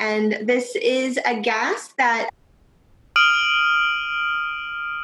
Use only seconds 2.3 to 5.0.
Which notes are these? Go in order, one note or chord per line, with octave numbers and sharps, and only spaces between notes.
D#6 F6 D7 D#7 F#7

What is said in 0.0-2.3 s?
and this is a gas that